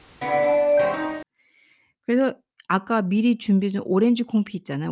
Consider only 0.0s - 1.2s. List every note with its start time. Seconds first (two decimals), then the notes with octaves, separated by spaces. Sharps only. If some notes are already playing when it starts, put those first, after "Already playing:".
0.21 D3 B3 E4 F#5
0.43 D4
0.79 E3 G#3 F#4 G4 C5 C#5
0.93 D#4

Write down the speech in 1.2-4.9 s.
그래서 아까 미리 준비해 둔 오렌지 confit 있잖아요.